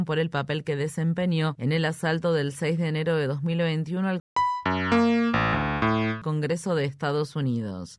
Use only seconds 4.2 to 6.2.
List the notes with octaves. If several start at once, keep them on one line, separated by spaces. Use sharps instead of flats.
B5
F#2
A#3
A1
D2
A2